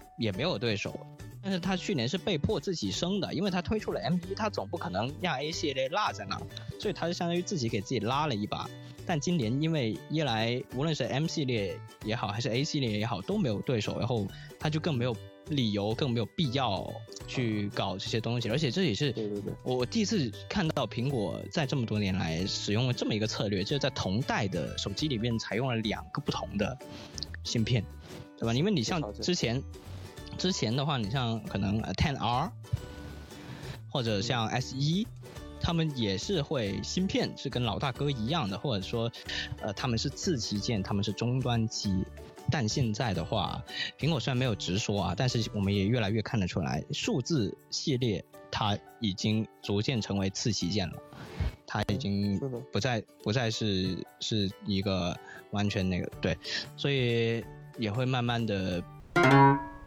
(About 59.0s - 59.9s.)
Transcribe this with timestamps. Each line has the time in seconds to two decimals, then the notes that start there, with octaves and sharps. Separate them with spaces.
59.16 F3
59.23 C3
59.31 C#3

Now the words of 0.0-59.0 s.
也没有对手，但是他去年是被迫自己升的，因为他推出了 M 一，他总不可能让 A 系列落在那，所以他就相当于自己给自己拉了一把。但今年因为一来无论是 M 系列也好，还是 A 系列也好，都没有对手，然后 他就更没有理由，更没有必要去搞这些东西。而且这也是我第一次看到苹果在这么多年来使用了这么一个策略，就是在同代的手机里面采用了两个不同的芯片，对吧？因为你像之前 之前的话，你像可能 Ten R 或者像 S 一。他们也是会芯片是跟老大哥一样的，或者说，呃，他们是次旗舰，他们是终端机。但现在的话，苹果虽然没有直说啊，但是我们也越来越看得出来，数字系列它已经逐渐成为次旗舰了，它已经不再不再是是一个完全那个对，所以也会慢慢的